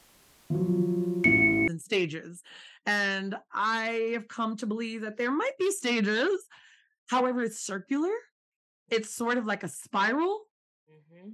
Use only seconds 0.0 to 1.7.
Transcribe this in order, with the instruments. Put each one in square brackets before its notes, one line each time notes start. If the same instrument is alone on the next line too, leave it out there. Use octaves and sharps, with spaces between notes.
[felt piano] F3 F#3
[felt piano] A1 A#3 E4 [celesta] C#7